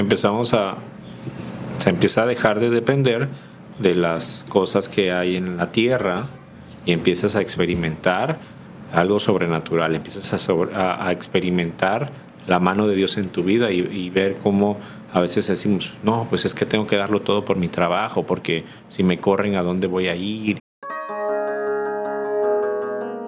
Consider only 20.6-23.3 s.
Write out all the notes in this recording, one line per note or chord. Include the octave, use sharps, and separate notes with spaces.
C#5
D#4 D#5
G#3
C#3
C#3
C#3
D#4
C#3
G#3
B2
B2
B2
A#3